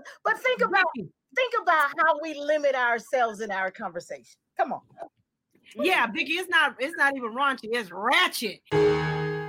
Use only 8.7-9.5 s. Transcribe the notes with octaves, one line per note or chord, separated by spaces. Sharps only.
D#2 G#4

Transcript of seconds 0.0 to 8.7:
But think about think about how we limit ourselves in our conversation. Come on. Yeah, Vicky, it's not it's not even raunchy, it's ratchet.